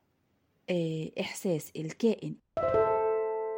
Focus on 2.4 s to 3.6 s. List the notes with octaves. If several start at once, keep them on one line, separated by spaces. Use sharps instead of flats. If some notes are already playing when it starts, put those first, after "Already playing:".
E5
C5
E5
A4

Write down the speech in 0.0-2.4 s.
آه إحساس الكائن